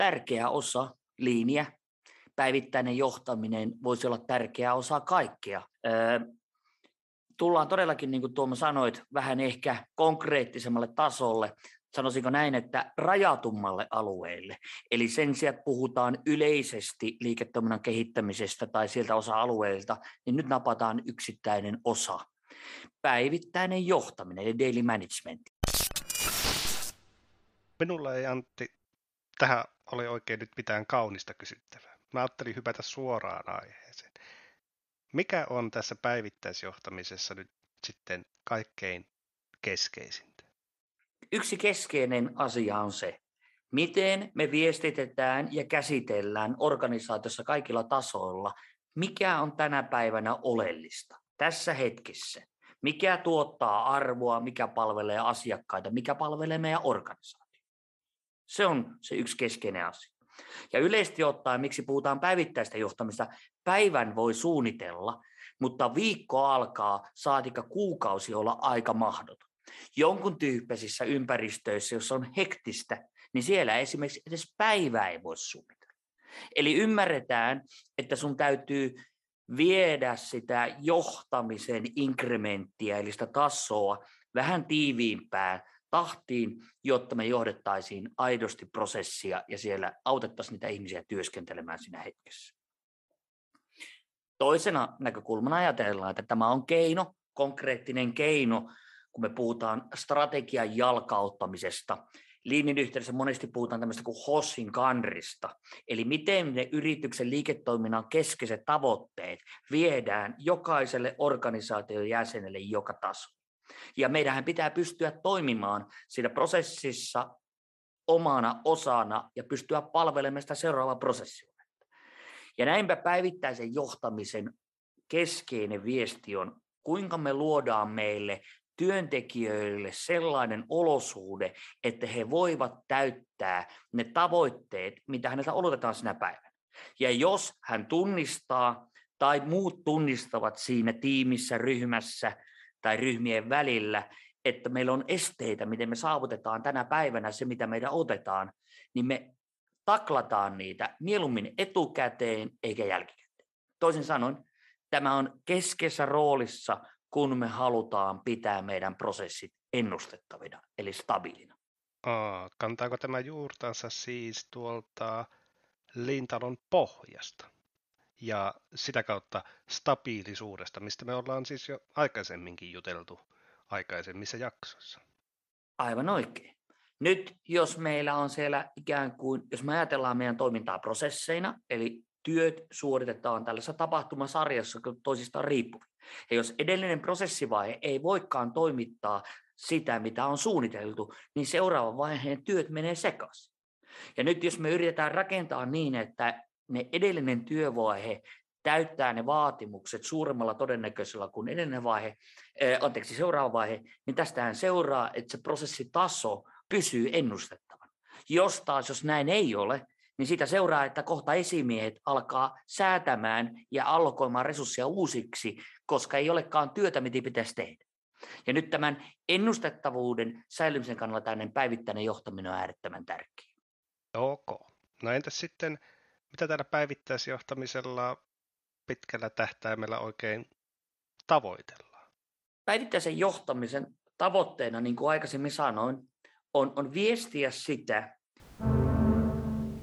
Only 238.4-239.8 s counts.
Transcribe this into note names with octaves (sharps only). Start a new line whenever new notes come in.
G1 D#2 C3 A3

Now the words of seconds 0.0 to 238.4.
tärkeä osa liiniä. Päivittäinen johtaminen voisi olla tärkeä osa kaikkea. Öö, tullaan todellakin, niin kuin Tuomo sanoit, vähän ehkä konkreettisemmalle tasolle sanoisinko näin, että rajatummalle alueelle. Eli sen sijaan, että puhutaan yleisesti liiketoiminnan kehittämisestä tai sieltä osa-alueelta, niin nyt napataan yksittäinen osa. Päivittäinen johtaminen, eli daily management. Minulla ei Antti tähän ole oikein nyt mitään kaunista kysyttävää. Mä ajattelin hypätä suoraan aiheeseen. Mikä on tässä päivittäisjohtamisessa nyt sitten kaikkein keskeisin? Yksi keskeinen asia on se, miten me viestitetään ja käsitellään organisaatiossa kaikilla tasoilla, mikä on tänä päivänä oleellista tässä hetkessä. Mikä tuottaa arvoa, mikä palvelee asiakkaita, mikä palvelee meidän organisaatio. Se on se yksi keskeinen asia. Ja yleisesti ottaen, miksi puhutaan päivittäistä johtamista, päivän voi suunnitella, mutta viikko alkaa, saatika kuukausi olla aika mahdoton. Jonkun tyyppisissä ympäristöissä, jossa on hektistä, niin siellä esimerkiksi edes päivää ei voi suunnitella. Eli ymmärretään, että sun täytyy viedä sitä johtamisen inkrementtiä, eli sitä tasoa, vähän tiiviimpään tahtiin, jotta me johdettaisiin aidosti prosessia ja siellä autettaisiin niitä ihmisiä työskentelemään siinä hetkessä. Toisena näkökulmana ajatellaan, että tämä on keino, konkreettinen keino kun me puhutaan strategian jalkauttamisesta, Liinin yhteydessä monesti puhutaan tämmöistä kuin HOSin kanrista, eli miten ne yrityksen liiketoiminnan keskeiset tavoitteet viedään jokaiselle organisaation jäsenelle joka taso. Ja meidän pitää pystyä toimimaan siinä prosessissa omana osana ja pystyä palvelemaan sitä seuraavaa prosessia. Ja näinpä päivittäisen johtamisen keskeinen viesti on, kuinka me luodaan meille työntekijöille sellainen olosuhde, että he voivat täyttää ne tavoitteet, mitä häneltä odotetaan sinä päivänä. Ja jos hän tunnistaa tai muut tunnistavat siinä tiimissä, ryhmässä tai ryhmien välillä, että meillä on esteitä, miten me saavutetaan tänä päivänä se, mitä meidän otetaan, niin me taklataan niitä mieluummin etukäteen eikä jälkikäteen. Toisin sanoen, tämä on keskeisessä roolissa kun me halutaan pitää meidän prosessit ennustettavina, eli stabiilina. Aa, kantaako tämä juurtansa siis tuolta Lintalon pohjasta ja sitä kautta stabiilisuudesta, mistä me ollaan siis jo aikaisemminkin juteltu aikaisemmissa jaksoissa? Aivan oikein. Nyt jos meillä on siellä ikään kuin, jos me ajatellaan meidän toimintaa prosesseina, eli työt suoritetaan tällaisessa tapahtumasarjassa toisistaan riippuvia. Ja jos edellinen prosessivaihe ei voikaan toimittaa sitä, mitä on suunniteltu, niin seuraavan vaiheen työt menee sekaisin. Ja nyt jos me yritetään rakentaa niin, että ne edellinen työvaihe täyttää ne vaatimukset suuremmalla todennäköisellä kuin edellinen vaihe, äh, anteeksi, seuraava vaihe, niin tästähän seuraa, että se prosessitaso pysyy ennustettavan. Jos taas, jos näin ei ole, niin siitä seuraa, että kohta esimiehet alkaa säätämään ja allokoimaan resursseja uusiksi, koska ei olekaan työtä, mitä pitäisi tehdä. Ja nyt tämän ennustettavuuden säilymisen kannalta tämmöinen päivittäinen johtaminen on äärettömän tärkeä. Ok. No entäs sitten, mitä täällä päivittäisjohtamisella pitkällä tähtäimellä oikein tavoitellaan? Päivittäisen johtamisen tavoitteena, niin kuin aikaisemmin sanoin, on, on viestiä sitä,